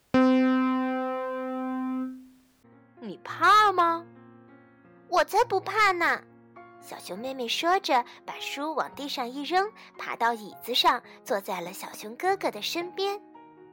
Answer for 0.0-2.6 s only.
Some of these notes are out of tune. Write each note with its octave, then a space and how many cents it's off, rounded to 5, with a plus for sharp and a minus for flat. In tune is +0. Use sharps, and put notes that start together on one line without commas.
C4 -25